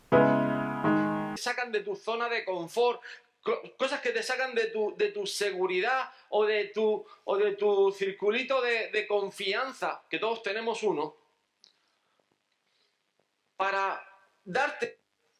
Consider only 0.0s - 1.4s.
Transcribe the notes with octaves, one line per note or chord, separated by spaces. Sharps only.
C#3 G#3 B3 E4
D#3 G#3